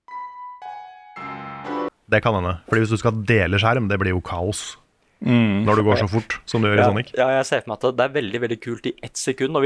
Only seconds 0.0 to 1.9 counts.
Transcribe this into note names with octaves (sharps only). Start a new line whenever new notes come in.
B5 B6
F#5 G#5
C#2 F#2 E6 C7
F3 D4 F#4 G4 A4 B4